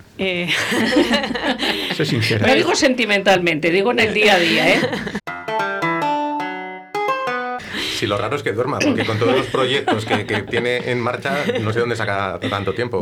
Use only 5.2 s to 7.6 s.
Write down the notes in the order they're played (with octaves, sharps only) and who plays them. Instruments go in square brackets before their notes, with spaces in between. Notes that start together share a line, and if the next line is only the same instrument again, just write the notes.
[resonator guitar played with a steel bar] F2
A3
G3
E3
D4
F#3
G#4
C5
B3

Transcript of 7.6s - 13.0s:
Si lo raro es que duerma, porque con todos los proyectos que, que tiene en marcha, no sé dónde saca tanto tiempo.